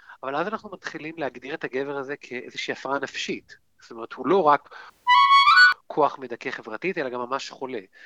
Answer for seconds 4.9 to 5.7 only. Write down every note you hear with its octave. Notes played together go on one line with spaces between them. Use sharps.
B5
C#6
C#6
D6
E6
F#6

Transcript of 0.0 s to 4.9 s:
אבל אז אנחנו מתחילים להגדיר את הגבר הזה כאיזושהי הפרעה נפשית. זאת אומרת, הוא לא רק